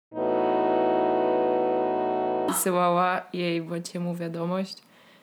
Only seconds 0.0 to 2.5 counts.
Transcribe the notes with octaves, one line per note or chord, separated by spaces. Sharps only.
A2 E3 B3 D#4 F#4